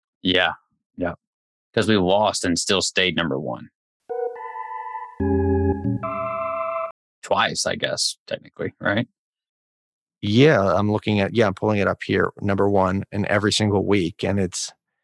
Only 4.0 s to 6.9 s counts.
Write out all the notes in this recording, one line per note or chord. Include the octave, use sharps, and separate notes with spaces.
A#4 B4 F#5
A5 B5
F2 G#3 C#4 G4 G#5
A#2 G3 C#4
E5 C6 D6 E6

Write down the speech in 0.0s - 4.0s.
Yeah. Yeah. Because we lost and still stayed number one